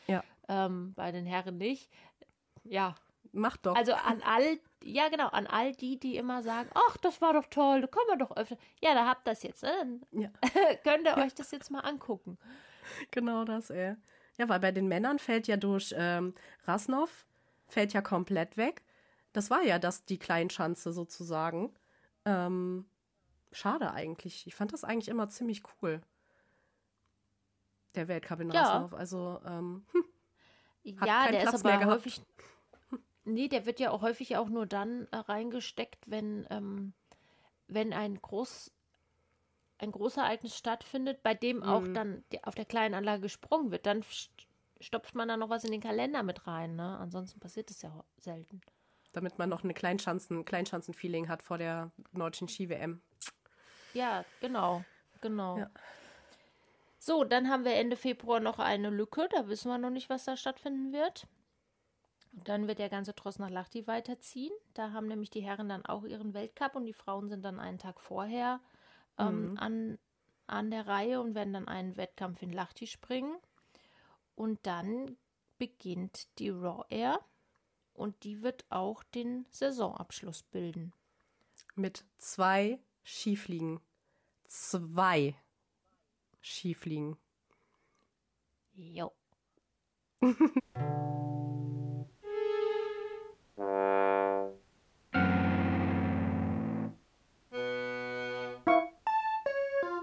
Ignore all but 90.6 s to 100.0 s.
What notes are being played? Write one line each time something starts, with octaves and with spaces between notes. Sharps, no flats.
B2 D3
G#4 A4
G2
F#2 A2 E3 C4 F#5 F6
B2 B3
E4 F5 C#6
A5
C#5
F4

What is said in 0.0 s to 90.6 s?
Ja. Ähm, bei den Herren nicht ja. Mach doch. Also an all, ja genau, an all die, die immer sagen, ach, das war doch toll, da kommen wir doch öfter. Ja, da habt ihr das jetzt, ne? Ja. Könnt ihr euch das jetzt mal angucken. Genau das, ey. Ja, weil bei den Männern fällt ja durch ähm, Rasnov, fällt ja komplett weg. Das war ja das, die Kleinschanze sozusagen. Ähm, schade eigentlich. Ich fand das eigentlich immer ziemlich cool. Der Weltcup in ja. Rasnov. Also, ähm, hm. Ja, der ist aber häufig. Nee, der wird ja auch häufig auch nur dann äh, reingesteckt, wenn, ähm, wenn ein groß ein Großereignis stattfindet, bei dem mhm. auch dann auf der kleinen Anlage gesprungen wird, dann stopft man da noch was in den Kalender mit rein. Ne? Ansonsten passiert es ja selten. Damit man noch eine Kleinschanzen, Kleinschanzen-Feeling hat vor der nordischen Ski-WM. Ja, genau, genau. Ja. So, dann haben wir Ende Februar noch eine Lücke. Da wissen wir noch nicht, was da stattfinden wird. Und dann wird der ganze Tross nach Lahti weiterziehen. Da haben nämlich die Herren dann auch ihren Weltcup und die Frauen sind dann einen Tag vorher ähm, mhm. an, an der Reihe und werden dann einen Wettkampf in Lahti springen. Und dann beginnt die Raw Air und die wird auch den Saisonabschluss bilden. Mit zwei Skifliegen. Zwei Skifliegen. Jo.